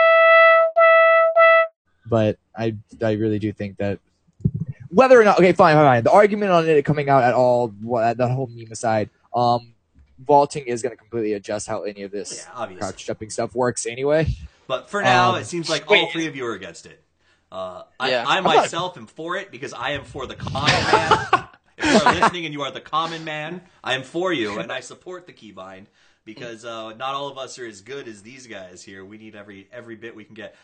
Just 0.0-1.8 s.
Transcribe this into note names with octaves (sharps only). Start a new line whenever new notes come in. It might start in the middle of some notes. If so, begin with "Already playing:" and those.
Already playing: E5
E5
E5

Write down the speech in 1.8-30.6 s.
but I I really do think that whether or not okay fine fine, fine. the argument on it coming out at all what the whole meme aside um vaulting is going to completely adjust how any of this Yeah, crouch jumping stuff works anyway But for now, Um, it seems like all three of you are against it. Uh, I, Yeah. I I'm not- myself am for it because I am for the common man. if you are listening and you are the common man, I am for you and I support the keybind because uh, not all of us are as good as these guys here. We need every every bit we can get.